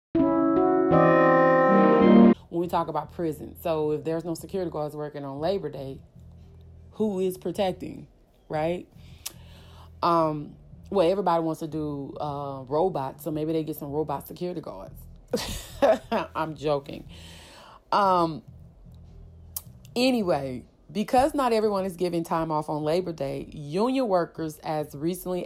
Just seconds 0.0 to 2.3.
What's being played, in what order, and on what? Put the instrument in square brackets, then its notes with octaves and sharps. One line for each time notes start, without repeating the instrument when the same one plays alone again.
[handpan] C#4 E4
F#4
[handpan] E3 D5 D#5 [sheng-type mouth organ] C4
[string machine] G3 A#3 D#4
[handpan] C#4 F4 [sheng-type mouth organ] C6